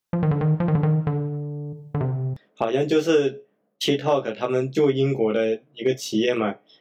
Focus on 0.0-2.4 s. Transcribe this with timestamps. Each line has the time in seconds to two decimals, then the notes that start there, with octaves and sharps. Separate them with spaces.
0.13 F3
0.23 D#3
0.31 D3
0.41 D#3
0.60 F3
0.68 D#3
0.75 D3
0.83 D#3
1.07 D3
1.94 D3
2.01 C3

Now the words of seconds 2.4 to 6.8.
好像就是 TikTok 他们做英国的一个企业嘛，